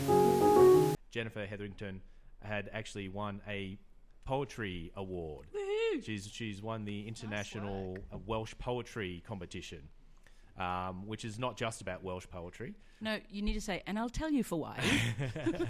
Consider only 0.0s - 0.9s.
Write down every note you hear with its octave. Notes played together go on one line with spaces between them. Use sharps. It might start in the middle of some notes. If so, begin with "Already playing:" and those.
Already playing: C#3
F#3 G#4
A#3
D#4 G#4
C#3 F#4
D#3 G#4